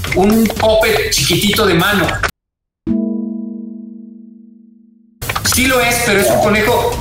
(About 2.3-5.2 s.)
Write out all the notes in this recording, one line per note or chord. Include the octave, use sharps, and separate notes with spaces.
G#3 A#3 E4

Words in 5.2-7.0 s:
Sí lo es, pero es un conejo.